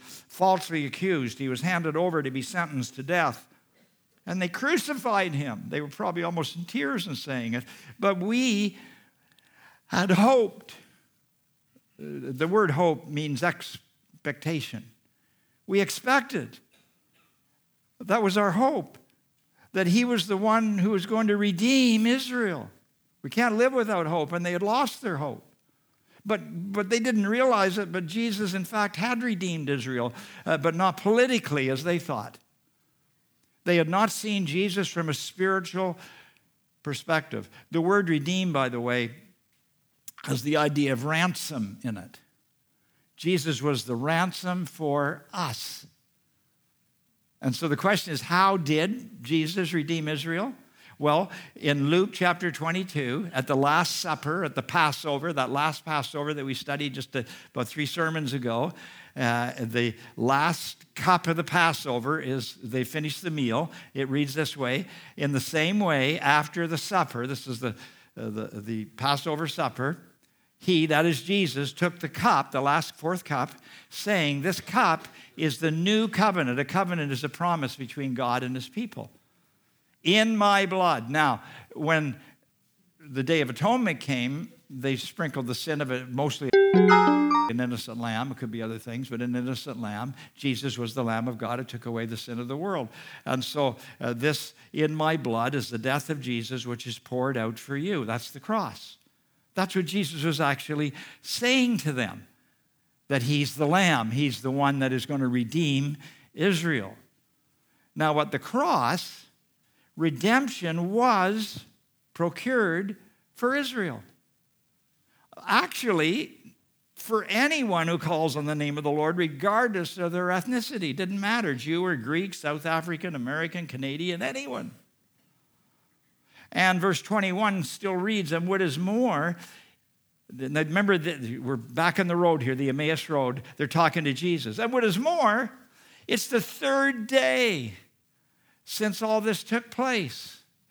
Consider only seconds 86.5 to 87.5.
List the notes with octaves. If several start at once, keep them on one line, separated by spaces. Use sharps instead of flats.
G4
F#3 F#4 G#4
G#5 A#5 D#6 E6 F#6 C7
D4
A#5 D6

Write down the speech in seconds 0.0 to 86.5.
falsely accused. He was handed over to be sentenced to death. And they crucified him. They were probably almost in tears in saying it. But we had hoped. The word hope means expectation. We expected. That was our hope, that he was the one who was going to redeem Israel. We can't live without hope, and they had lost their hope. But, but they didn't realize it, but Jesus, in fact, had redeemed Israel, uh, but not politically as they thought. They had not seen Jesus from a spiritual perspective. The word redeem, by the way, has the idea of ransom in it. Jesus was the ransom for us. And so the question is how did Jesus redeem Israel? Well, in Luke chapter 22, at the Last Supper, at the Passover, that last Passover that we studied just about three sermons ago, uh, the last cup of the Passover is they finish the meal. It reads this way In the same way, after the supper, this is the, uh, the, the Passover supper, he, that is Jesus, took the cup, the last fourth cup, saying, This cup is the new covenant. A covenant is a promise between God and his people in my blood. Now, when the Day of Atonement came, they sprinkled the sin of it, mostly